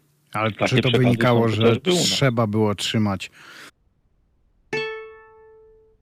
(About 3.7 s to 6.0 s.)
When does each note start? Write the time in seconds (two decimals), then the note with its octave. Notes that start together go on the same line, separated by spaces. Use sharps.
4.73 A4 C#6